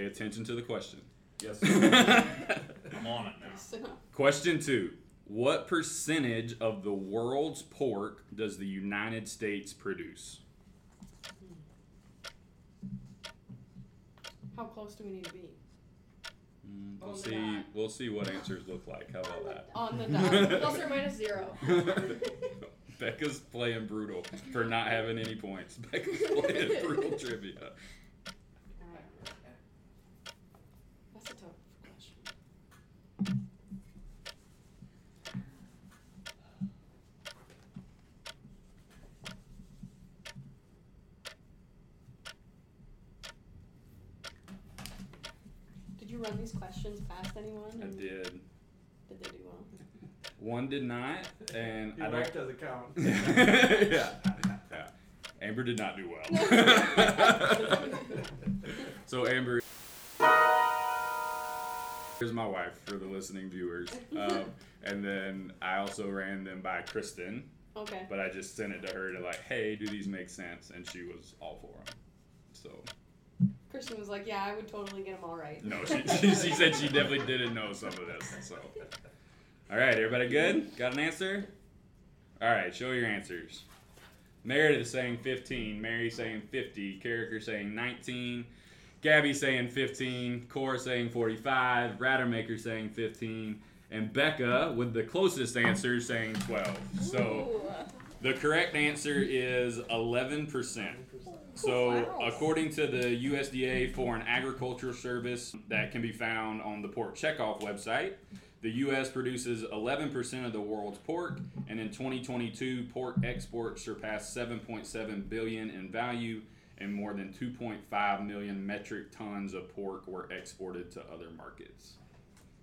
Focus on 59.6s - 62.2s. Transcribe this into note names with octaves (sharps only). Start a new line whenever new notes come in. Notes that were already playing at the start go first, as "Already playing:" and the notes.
A#4 B4 D#5 F#5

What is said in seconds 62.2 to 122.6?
is my wife for the listening viewers, um, and then I also ran them by Kristen, Okay. but I just sent it to her to like, hey, do these make sense? And she was all for them. So Kristen was like, "Yeah, I would totally get them all right." no, she, she, she said she definitely didn't know some of this. So all right, everybody good? Got an answer? All right, show your answers. Meredith is saying 15, Mary saying 50, Karriker saying 19, Gabby saying 15, Cora saying 45, Rademacher saying 15, and Becca with the closest answer saying 12. So the correct answer is 11%. So, oh, Wow. according to the USDA Foreign Agriculture Service, that can be found on the Pork Checkoff website, the U.S. produces 11% of the world's pork, and in 2022, pork exports surpassed 7.7 billion in value, and more than 2.5 million metric tons of pork were exported to other markets.